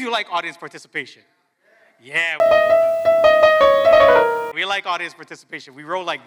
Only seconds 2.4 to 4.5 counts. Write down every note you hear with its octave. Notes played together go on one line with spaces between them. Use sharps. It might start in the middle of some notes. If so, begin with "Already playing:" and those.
Already playing: D#5 E5
D#5
E5
E5
D#5
D#5
C#5
E5
D#5
C#5
B4
A#4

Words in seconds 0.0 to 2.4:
you like audience participation? Yeah,